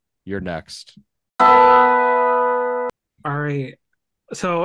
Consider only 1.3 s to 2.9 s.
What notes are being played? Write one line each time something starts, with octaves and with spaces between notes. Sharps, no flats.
B3 E5 A5